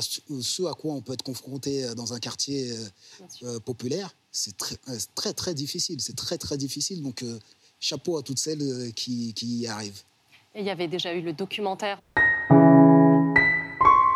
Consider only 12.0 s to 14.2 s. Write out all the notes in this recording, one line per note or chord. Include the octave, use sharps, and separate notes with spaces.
A#6
C#3 E3
B6
C6 C#6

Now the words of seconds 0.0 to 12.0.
à ce, à quoi on peut être confronté euh, dans un quartier euh, euh, populaire, c'est très, très, très difficile. C'est très, très difficile. Donc, euh, chapeau à toutes celles qui, qui y arrivent. Et il y avait déjà eu le documentaire